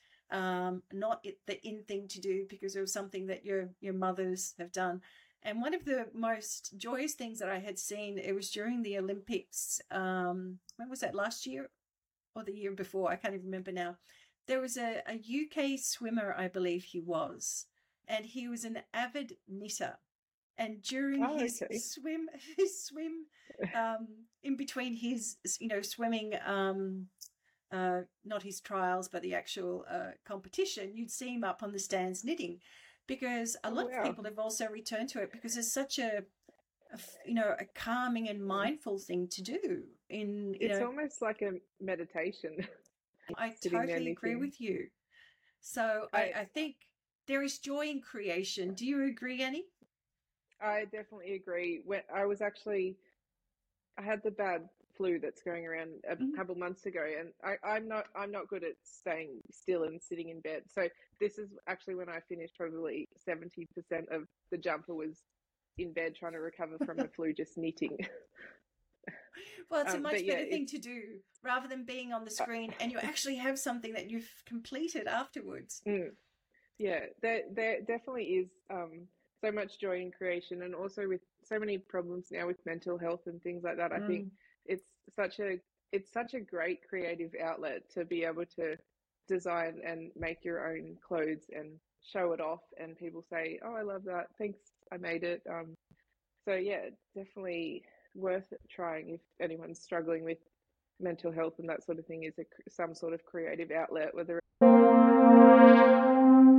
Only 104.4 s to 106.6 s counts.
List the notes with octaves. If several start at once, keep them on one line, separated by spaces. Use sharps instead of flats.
A#3 C4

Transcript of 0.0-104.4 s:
um, not the in thing to do because it was something that your, your mothers have done. And one of the most joyous things that I had seen, it was during the Olympics. Um, when was that? Last year or the year before? I can't even remember now. There was a, a UK swimmer, I believe he was, and he was an avid knitter and during oh, his okay. swim his swim um, in between his you know swimming um, uh, not his trials but the actual uh, competition you'd see him up on the stands knitting because a oh, lot of people have also returned to it because it's such a you know a calming and mindful thing to do in it's know, almost like a meditation i totally agree with you so I, I, I think there is joy in creation do you agree annie I definitely agree. When I was actually, I had the bad flu that's going around a mm-hmm. couple months ago, and I, am not I'm not good at staying still and sitting in bed. So this is actually when I finished. Probably seventy percent of the jumper was in bed trying to recover from the flu, just knitting. well, it's a um, much yeah, better thing to do rather than being on the screen, and you actually have something that you've completed afterwards. Mm, yeah, there there definitely is. Um, so much joy in creation and also with so many problems now with mental health and things like that. I think mm. it's such a it's such a great creative outlet to be able to design and make your own clothes and show it off and people say, "Oh, I love that. Thanks. I made it." Um, so yeah, definitely worth trying if anyone's struggling with mental health and that sort of thing is a, some sort of creative outlet whether